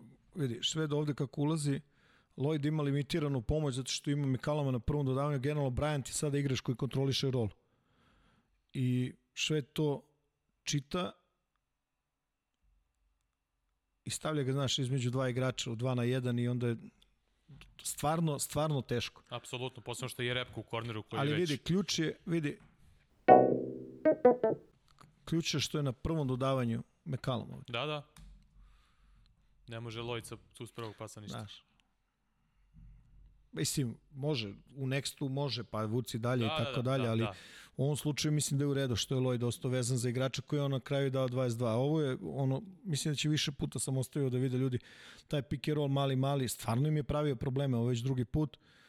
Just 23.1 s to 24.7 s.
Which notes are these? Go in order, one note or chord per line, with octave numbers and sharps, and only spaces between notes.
C2 B2 F#4
D#4
B3
A3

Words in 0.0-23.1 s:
vidi, Šved ovde kako ulazi, Lloyd ima limitiranu pomoć zato što ima Mikalama na prvom dodavanju, generalno Bryant je sada igrač koji kontroliše rol. I Šved to čita i stavlja ga, znaš, između dva igrača u 2 na 1 i onda je stvarno, stvarno teško. Apsolutno, posebno što je repka u korneru koji Ali već... vidi, ključ je, vidi,